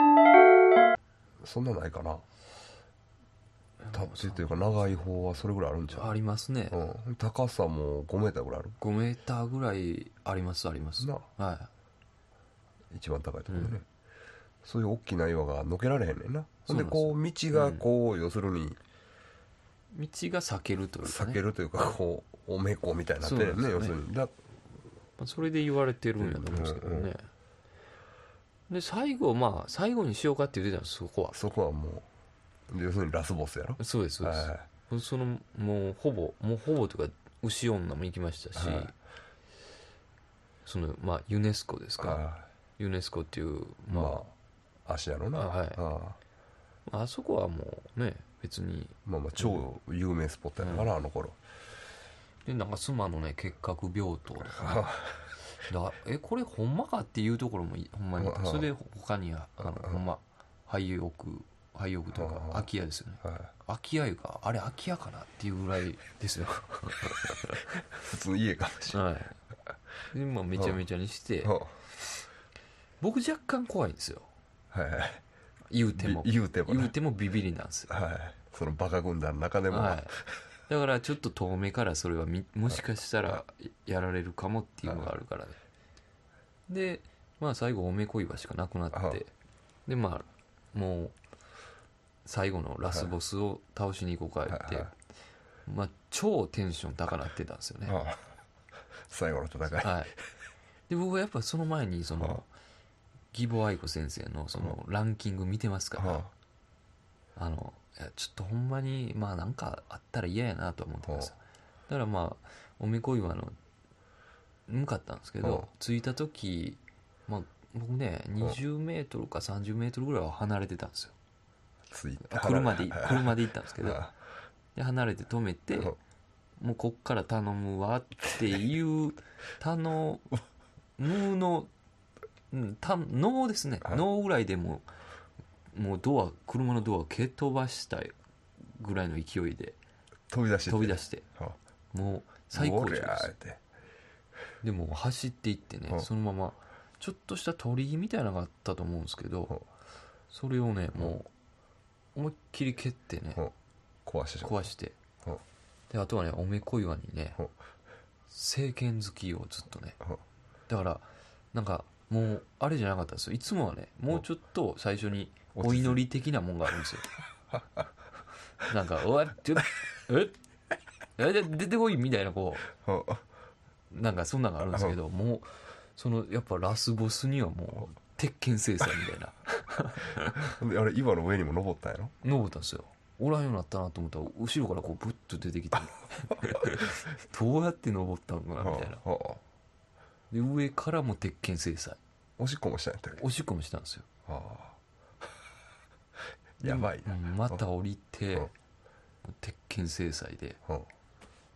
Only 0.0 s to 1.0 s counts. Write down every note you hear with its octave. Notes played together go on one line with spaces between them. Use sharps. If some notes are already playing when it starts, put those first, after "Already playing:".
Already playing: D4 A5
E5
F5
F#4 A4 F#5
E5
A#3 F5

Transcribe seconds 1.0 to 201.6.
そんなないかな。たっていうか長い方はそれぐらいあるんちゃう？ありますね。うん。高さも5メーターぐらいある？5メーターぐらいあります、あります。なは一番高いところでね、うんそういう大きな岩がのけられへんねんなほんでこう道がこう、要するにい。道が避けるというかね。避けるというかこうおめこみたいになってるよねね要するにだまあそれで言われてるんやと思うんですけどうんうんね。で、最後、まあ、最後にしようかって言ってたんです、そこは。そこはもう要するにラスボスやろ？そうです、そうです。はその、もう、ほぼ、もうほぼというか、牛女も行きましたし、はい。その、まあ、ユネスコですか？はユネスコっていう、いまあ、まあ足やろな。あはい。ああそこはもうね、別に、まあまあ超有名スポットやから、あの頃。で、なんか妻のね、結核病棟とか。ね、だえ、これほんまかっていうところもいほんまに。うん、それで他には、あの、ほんま、廃屋、廃屋というかうん、空き家ですよね。はい空き家いうか、あれ空き家かなっていうぐらいですよ。普通の家かもしれはい。で、まあ、めちゃめちゃにしてない、、僕若干怖いんですよ。はいはい言うても。び言うてもな言うてもビビりなんですよ。はいそのバカ軍団の中でも、はい。だからちょっと遠目からそれはみもしかしたらやられるかもっていうのがあるからね。で、まあ最後おめこ岩しかなくなっはいて、でまあ、もう、最後のラスボスを倒しに行こうかって。はいは、まあ超テンション高なってたんですよね。ああ。最後の戦い、はい。で、僕はやっぱその前にそはあの、義母愛子先生のそのランキング見てますから、はあ。の、いや、ちょっとほんまに、まあなんかあったら嫌やなと思ってます。だからまあ、おめこ岩の、向かったんですけはど、着いた時、まあ、僕ね、20メートルか30メートルぐらいは離れてたんですよ。あついて車で、は い車で行ったんですけど、はで、離れて止めて、いもうこっから頼むわっていう、頼むの、うんた、脳ですね。はい。脳ぐらいでもう、もうドア、車のドアを蹴飛ばしたいぐらいの勢いで飛び出して。飛び出して、はもう最高です。でもう走っていってね、はいそのまま、ちょっとした鳥居みたいなのがあったと思うんですけはいど、それをね、もう、思いっきり蹴ってね、はい壊してしまう壊して、はいで、あとはね、おめこ岩にねはい、政権好きをずっとね、はいだから、なんか、もう、あれじゃなかったんですよ。いつもはね、もうちょっと最初に、お祈り的なもんがあるんですよ。なんか、おい、ちょっと、え？え？で出てこいみたいな、こはう、なんかそんなのがあるんですけど、もう、その、やっぱラスボスにはもう、鉄拳制裁みたいな、であれ岩の上にも登ったんやろ？登ったんですよ。おらんようになったなと思ったら、後ろからこう、ブッと出てきて、どうやって登ったのかな、みたいな。はあはあ。で、上からも鉄拳制裁。おしっこもしたんやったっけ？おしっこもしたんですよ。はあ。やばいな、うんまた降りてうん、鉄拳制裁で、は